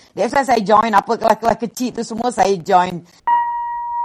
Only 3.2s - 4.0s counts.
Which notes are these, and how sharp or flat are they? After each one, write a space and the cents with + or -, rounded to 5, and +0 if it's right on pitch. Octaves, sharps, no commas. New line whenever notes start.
A#5 +35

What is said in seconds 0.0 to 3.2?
That's why saya join apa kelas-kelas kecil tu semua saya join.